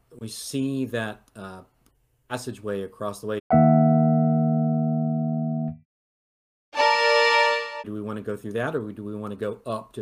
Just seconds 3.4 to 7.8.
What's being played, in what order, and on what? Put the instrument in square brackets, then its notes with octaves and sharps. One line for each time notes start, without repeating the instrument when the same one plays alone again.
[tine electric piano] D#3 A#3 E5 F#5
[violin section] A#4 D5 A5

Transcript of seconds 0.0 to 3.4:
we see that uh, passageway across the way.